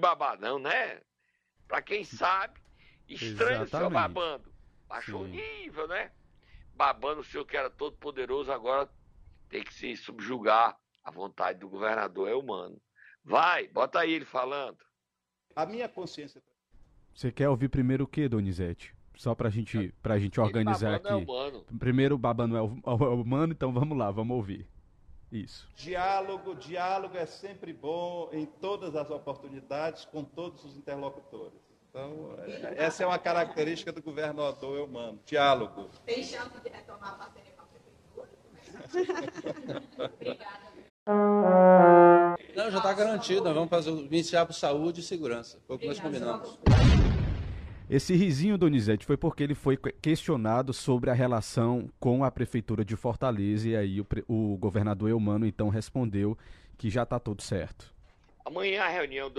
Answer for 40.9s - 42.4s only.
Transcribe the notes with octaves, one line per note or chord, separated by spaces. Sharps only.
G#3
F#3
F3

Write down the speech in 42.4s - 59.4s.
Não, já está garantido. Nós vamos fazer, iniciar por saúde e segurança. Foi o que nós combinamos. Esse risinho, Donizete, foi porque ele foi questionado sobre a relação com a prefeitura de Fortaleza e aí o, o governador Eumano então respondeu que já está tudo certo. Amanhã a reunião do